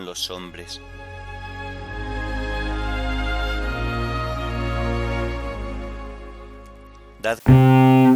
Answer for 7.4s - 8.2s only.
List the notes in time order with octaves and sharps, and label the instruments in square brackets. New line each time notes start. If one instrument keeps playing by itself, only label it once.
[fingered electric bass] C3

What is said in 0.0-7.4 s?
los hombres. Dad